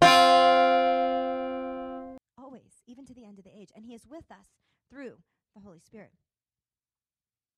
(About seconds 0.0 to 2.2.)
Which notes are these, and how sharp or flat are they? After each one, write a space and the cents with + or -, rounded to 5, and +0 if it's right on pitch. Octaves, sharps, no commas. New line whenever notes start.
C4 +0 F4 +0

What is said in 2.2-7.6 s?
always, even to the end of the age. And he is with us through the Holy Spirit.